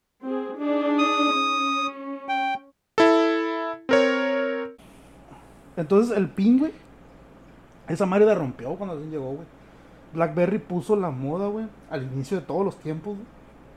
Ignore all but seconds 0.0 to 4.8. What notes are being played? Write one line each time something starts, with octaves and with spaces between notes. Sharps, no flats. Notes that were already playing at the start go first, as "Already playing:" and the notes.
C4 G#4
D4 D#4 G#4
D#6
C#4
G5
E4 A4
C4 A#4 C#5